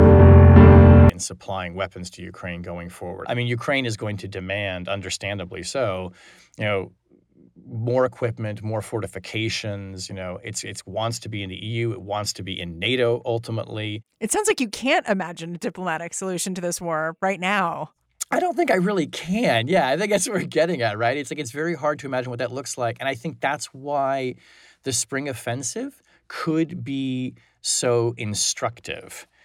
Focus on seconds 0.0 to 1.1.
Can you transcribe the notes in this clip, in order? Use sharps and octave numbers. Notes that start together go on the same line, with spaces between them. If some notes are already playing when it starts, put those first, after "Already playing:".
Already playing: F1 D#2 D3 G3 D4
F1
D#2 D3 G3 D4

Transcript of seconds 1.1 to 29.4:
in supplying weapons to Ukraine going forward. I mean, Ukraine is going to demand, understandably so, you know, more equipment, more fortifications. You know, it's it wants to be in the EU. It wants to be in NATO ultimately. It sounds like you can't imagine a diplomatic solution to this war right now. I don't think I really can. Yeah, I think that's what we're getting at, right? It's like it's very hard to imagine what that looks like, and I think that's why the spring offensive could be so instructive